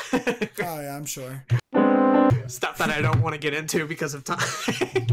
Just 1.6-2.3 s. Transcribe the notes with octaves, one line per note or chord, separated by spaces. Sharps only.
G#3 B3 C4 D4
D4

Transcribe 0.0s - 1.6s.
oh yeah, I'm sure.